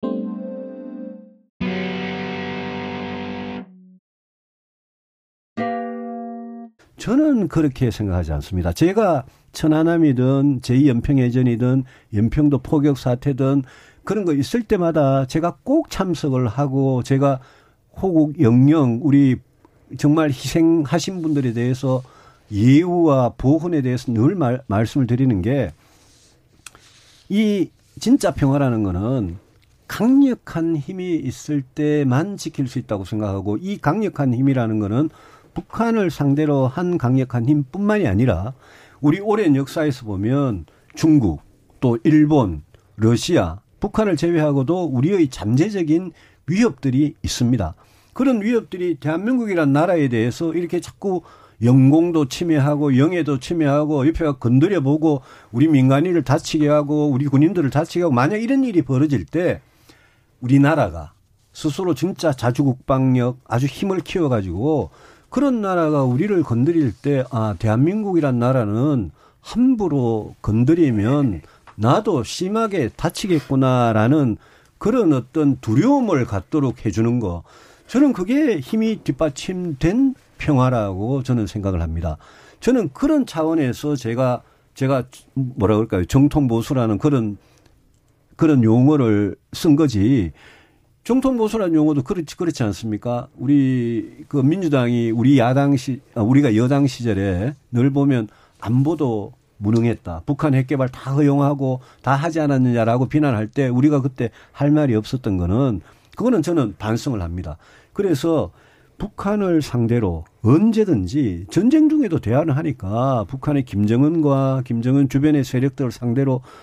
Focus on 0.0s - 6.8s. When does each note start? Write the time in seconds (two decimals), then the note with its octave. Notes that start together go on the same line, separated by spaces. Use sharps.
0.03 G3 A3 B3 C4 D4 C5
1.61 F#3 G3 B3
5.57 A#3 G4 B4 F5